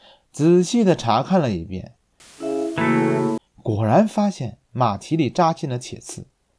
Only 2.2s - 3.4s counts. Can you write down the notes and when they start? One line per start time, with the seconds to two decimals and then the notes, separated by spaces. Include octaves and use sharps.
2.40 C#3 E4 E5
2.78 A2 C#3 E3 A3 A#3 F#4 B5 E6